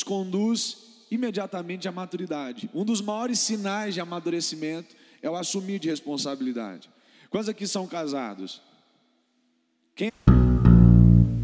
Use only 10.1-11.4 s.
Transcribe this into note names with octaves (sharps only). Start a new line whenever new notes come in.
B1
A#1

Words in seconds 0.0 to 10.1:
conduz imediatamente à maturidade. Um dos maiores sinais de amadurecimento é o assumir de responsabilidade. Quantos aqui são casados? Quem